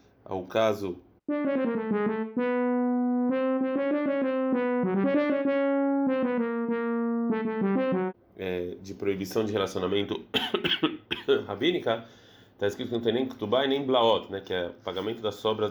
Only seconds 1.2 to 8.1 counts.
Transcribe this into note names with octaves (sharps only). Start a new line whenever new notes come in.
D4
C#4
C4
A#3
A3
G#3
A3
B3
C4
C4
C#4
D4
C#4
C4
B3
F#3
G3
C#4
D4
C#4
C#4
C4
B3
A#3
A#3
A3
A3
G3
C4
F#3